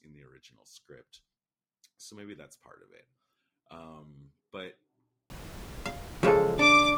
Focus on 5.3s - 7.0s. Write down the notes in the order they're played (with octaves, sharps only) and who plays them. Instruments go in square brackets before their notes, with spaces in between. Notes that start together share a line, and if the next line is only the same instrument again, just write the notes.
[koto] F5
[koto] C#3 E3 [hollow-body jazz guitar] F3 G#3 A4
[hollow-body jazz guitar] D4 [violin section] D6